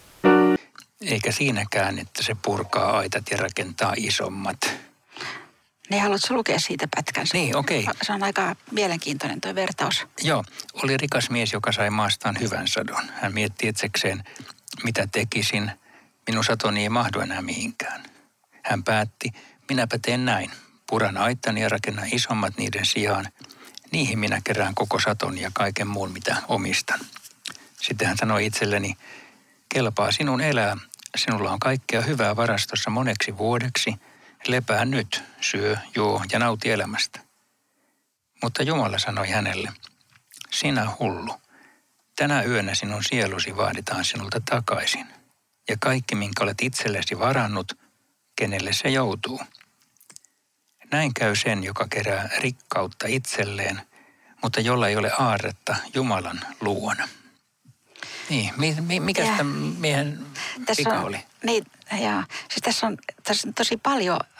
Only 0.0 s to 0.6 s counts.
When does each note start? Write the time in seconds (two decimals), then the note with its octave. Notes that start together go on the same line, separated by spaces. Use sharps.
0.24 F#3 D4 F#4 A#4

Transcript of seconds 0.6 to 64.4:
Eikä siinäkään, että se purkaa aitat ja rakentaa isommat. Niin haluatko lukea siitä pätkän? Niin, okei. Se on aika mielenkiintoinen tuo vertaus. Joo, oli rikas mies, joka sai maastaan hyvän sadon. Hän mietti itsekseen, mitä tekisin. Minun satoni ei mahdu enää mihinkään. Hän päätti, minäpä teen näin. Puran aittani ja rakennan isommat niiden sijaan. Niihin minä kerään koko saton ja kaiken muun, mitä omistan. Sitten hän sanoi itselleni, kelpaa sinun elää. Sinulla on kaikkea hyvää varastossa moneksi vuodeksi. Lepää nyt, syö, juo ja nauti elämästä. Mutta Jumala sanoi hänelle, sinä hullu, tänä yönä sinun sielusi vaaditaan sinulta takaisin. Ja kaikki, minkä olet itsellesi varannut, kenelle se joutuu. Näin käy sen, joka kerää rikkautta itselleen, mutta jolla ei ole aarretta Jumalan luona. Niin, mi, mi, mikä sitä miehen vika on, oli? Niin, ja, siis tässä, on, tässä on tosi paljon